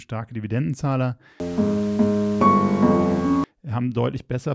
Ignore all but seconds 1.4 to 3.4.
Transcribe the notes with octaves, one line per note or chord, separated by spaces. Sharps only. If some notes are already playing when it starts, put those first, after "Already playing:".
Already playing: F2
G#2
G#2
G1 C#6
F2
C#4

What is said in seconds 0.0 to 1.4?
starke Dividendenzahler,